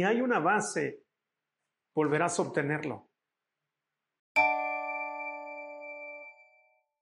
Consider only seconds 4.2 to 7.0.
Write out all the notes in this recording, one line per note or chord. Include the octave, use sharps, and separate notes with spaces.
D4 D#5 F#5 A5 D7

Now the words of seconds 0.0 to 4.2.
hay una base, volverás a obtenerlo.